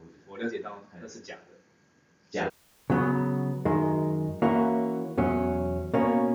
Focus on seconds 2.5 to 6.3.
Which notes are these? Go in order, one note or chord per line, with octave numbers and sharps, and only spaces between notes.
C#3 F#3 B3
F#2 D#3 G#3
E3 A#3 C#4 F#4
E2 B2 F#3 C#4
B2 A#3 C#4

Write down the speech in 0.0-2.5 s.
我了解到那是假的，假的。